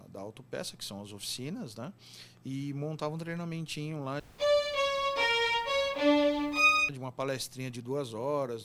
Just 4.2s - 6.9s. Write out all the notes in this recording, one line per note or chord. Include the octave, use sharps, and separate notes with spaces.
D5
C#5
A#4
C#5
D4
D#6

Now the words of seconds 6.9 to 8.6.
de uma palestrinha de duas horas.